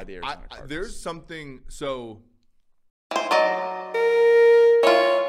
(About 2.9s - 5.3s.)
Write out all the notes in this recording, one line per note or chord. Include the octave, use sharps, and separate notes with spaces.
E3 C5
F#3 D5 D#5
A#4
E3 F4 C#5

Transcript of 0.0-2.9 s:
I, there's something. So,